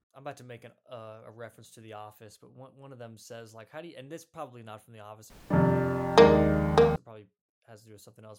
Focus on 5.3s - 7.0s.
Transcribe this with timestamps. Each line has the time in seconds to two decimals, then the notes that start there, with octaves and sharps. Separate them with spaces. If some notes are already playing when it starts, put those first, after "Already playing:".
5.50 F2 C3 G3 D4
6.18 D#2 D#3 G#3 A#3 D4
6.78 A#3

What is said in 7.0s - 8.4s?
It probably has to do with something else.